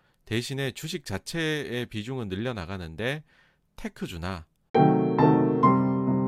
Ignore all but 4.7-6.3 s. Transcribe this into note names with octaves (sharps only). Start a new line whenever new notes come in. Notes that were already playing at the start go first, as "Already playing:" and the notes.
C3 D#3 F#3 A3 G5
C3 D#3 F#3 A3 A5
C3 G3 C6
C3 G3